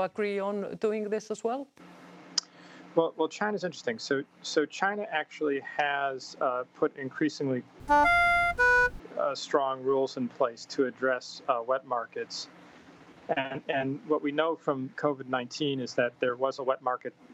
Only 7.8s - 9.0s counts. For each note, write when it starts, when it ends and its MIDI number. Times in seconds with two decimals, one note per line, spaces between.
7.89 8.03 62
8.04 8.51 77
8.59 8.86 71